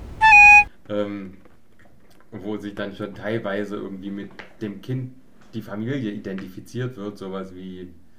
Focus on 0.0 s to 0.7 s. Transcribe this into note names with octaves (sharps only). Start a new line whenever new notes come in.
A5
G#5